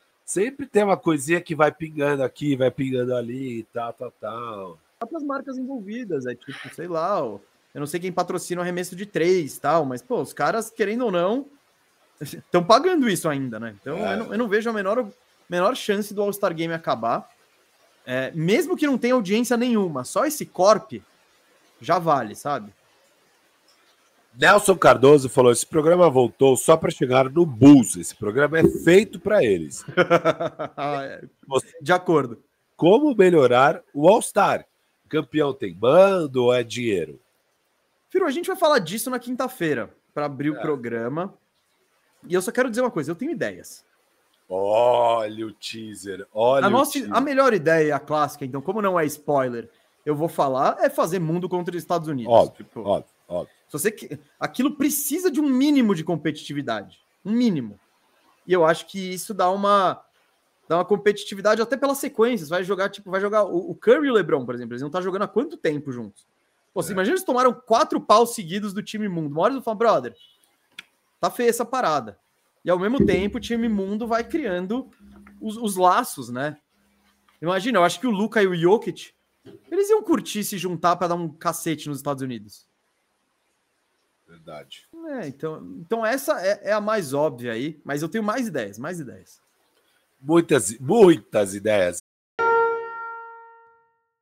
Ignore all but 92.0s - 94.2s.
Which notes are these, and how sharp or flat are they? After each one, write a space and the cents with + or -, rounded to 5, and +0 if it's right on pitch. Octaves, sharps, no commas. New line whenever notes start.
A#4 -25